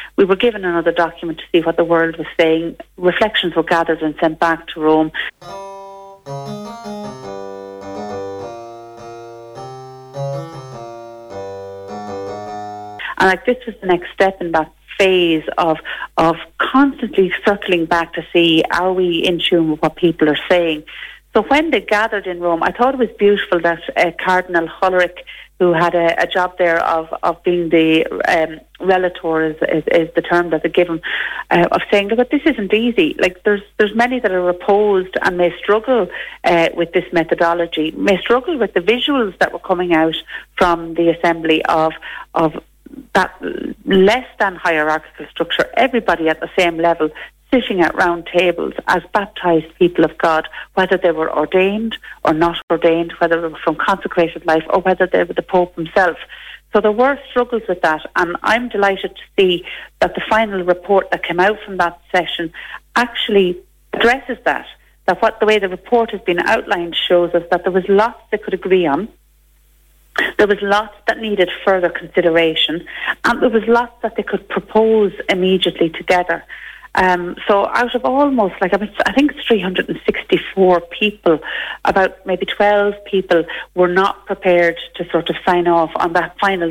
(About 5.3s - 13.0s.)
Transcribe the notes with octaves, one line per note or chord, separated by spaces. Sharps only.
F3
G3
C#3
G#3
A#3
G#3
C3
G2
G2
G#2
G2
A#2
A#2
C3
C#3
E3
C3
A#2
G2
G#2
G2
G#2
G#2